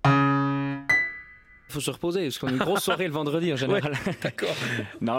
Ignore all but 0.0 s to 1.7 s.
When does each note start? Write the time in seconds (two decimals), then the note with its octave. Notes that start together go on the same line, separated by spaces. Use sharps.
0.05 C#3
0.89 B6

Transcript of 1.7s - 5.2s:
faut se reposer parce qu'on a une grosse soirée le vendredi en général. D'accord. Non,